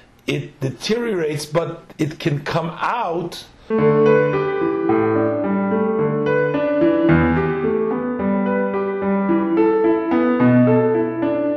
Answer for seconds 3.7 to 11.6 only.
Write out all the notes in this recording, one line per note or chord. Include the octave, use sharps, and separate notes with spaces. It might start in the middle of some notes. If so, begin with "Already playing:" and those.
Already playing: A3
D3
B4
G4
E3
A2
D4
G3
A3
D3
B4
D4
E3
E2
G4
A3
B3
G3
B4
G4
G3
E3
A4
E4
B3
B2
A4
E4
D4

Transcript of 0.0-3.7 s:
it deteriorates, but it can come out